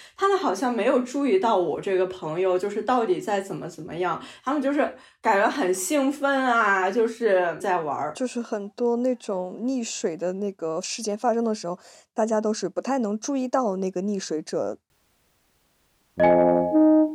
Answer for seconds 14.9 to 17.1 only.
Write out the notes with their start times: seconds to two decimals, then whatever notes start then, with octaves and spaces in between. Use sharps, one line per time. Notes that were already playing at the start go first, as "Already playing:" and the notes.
16.20 F2 D#5 G#5
16.73 D#4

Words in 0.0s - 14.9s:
他们好像没有注意到我这个朋友，就是到底在怎么怎么样。他们就是感觉很兴奋啊，就是在玩。就是很多那种溺水的那个事件发生的时候，大家都是不太能注意到那个溺水者。